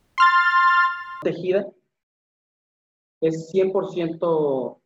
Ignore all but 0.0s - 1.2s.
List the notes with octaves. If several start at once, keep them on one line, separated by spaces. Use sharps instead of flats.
C6 F6 A6